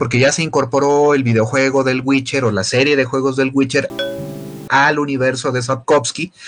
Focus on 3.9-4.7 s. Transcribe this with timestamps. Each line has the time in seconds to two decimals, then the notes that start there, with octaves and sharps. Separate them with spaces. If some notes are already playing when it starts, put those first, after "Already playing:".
Already playing: B2 G#3 C#4 E4 G4
3.99 C#5
4.18 D3 G3 C4